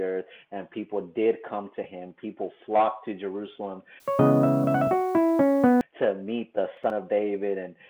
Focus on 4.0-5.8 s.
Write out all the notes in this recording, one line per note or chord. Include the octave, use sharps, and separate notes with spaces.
C#5
C#3 E3 G#3 B3 D#5
E5
E5
F#5
E5
F#4
E4
C#4
B3